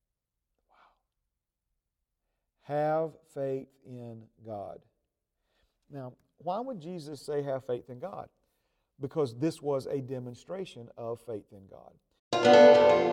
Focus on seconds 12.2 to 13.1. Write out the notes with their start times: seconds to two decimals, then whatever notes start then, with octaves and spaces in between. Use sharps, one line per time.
12.33 F4
12.43 B3 D4
12.53 A4
12.74 F2 G4
12.89 F4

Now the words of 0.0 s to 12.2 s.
Wow. Have faith in God. Now, why would Jesus say have faith in God? Because this was a demonstration of faith in God.